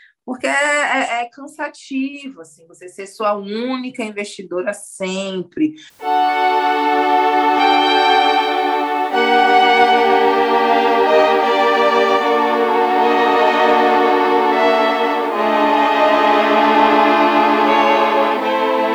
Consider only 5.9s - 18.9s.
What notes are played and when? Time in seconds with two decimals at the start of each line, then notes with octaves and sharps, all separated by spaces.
6.03 D4 F#4 A4 F#5
7.58 G5
9.13 A#3 D4 G4 F#5
10.68 F5
11.06 D#5
11.45 D5
12.22 A#3 D4 F#4 A4
13.00 D#5
14.55 E5
15.32 A3 D4 F4 G#4 D#5
17.65 C#5
18.42 A3 C4 E4 A4 C5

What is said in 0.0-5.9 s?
porque é, é, é, cansativo, assim, você ser sua única investidora sempre,